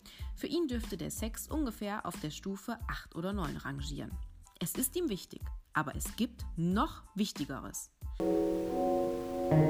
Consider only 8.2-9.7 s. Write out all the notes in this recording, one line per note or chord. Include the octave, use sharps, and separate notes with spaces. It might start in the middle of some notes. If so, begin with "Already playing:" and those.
Already playing: F#3 E4 G#4 B4
C4 F4 A#4 C#5 F#5
D#3